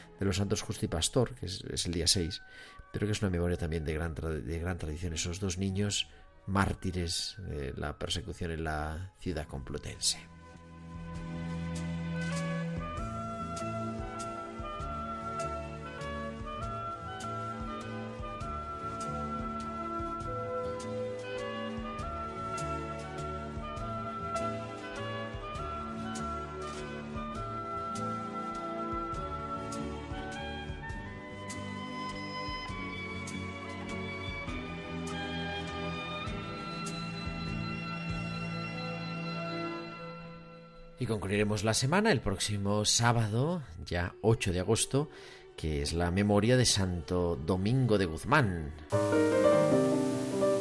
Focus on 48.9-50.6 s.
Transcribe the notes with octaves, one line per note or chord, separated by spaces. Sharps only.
G#2 D5
D#4 A#4
D#4 C5
D5
D#3 C5
C3 D5
D4
C3
G3
D5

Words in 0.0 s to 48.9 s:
de los santos Justo y Pastor, que es, el día 6, pero que es una memoria también de gran, de gran tradición. Esos dos niños mártires de la persecución en la ciudad complutense. Concluiremos la semana el próximo sábado, ya 8 de agosto, que es la memoria de Santo Domingo de Guzmán,